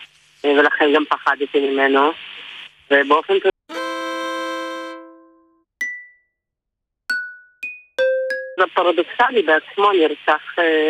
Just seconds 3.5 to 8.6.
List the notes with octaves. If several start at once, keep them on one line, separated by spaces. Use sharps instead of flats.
E4 C5
B6
F#6
D#7
C5
G#6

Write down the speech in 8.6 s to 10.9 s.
פרדוקסלי בעצמו נרצח